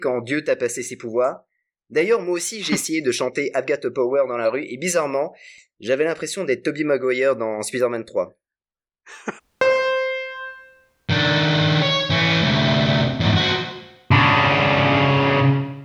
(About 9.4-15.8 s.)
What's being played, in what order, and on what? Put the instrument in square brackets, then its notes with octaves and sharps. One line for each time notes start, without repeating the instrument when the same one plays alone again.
[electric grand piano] C5
[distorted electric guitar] D#3 D4
C#5
E3 C#4
D2 C3
E2 G#2
F#4 C5
C#3 D4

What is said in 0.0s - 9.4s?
quand Dieu t'a passé ses pouvoirs. D'ailleurs, moi aussi, j'ai essayé de chanter I've Got a Power dans la rue et bizarrement, j'avais l'impression d'être Toby Maguire dans Spider-Man 3.